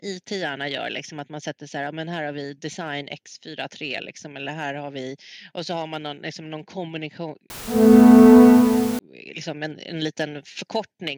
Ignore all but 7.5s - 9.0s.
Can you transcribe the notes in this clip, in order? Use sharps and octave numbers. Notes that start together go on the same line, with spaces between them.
A3 B3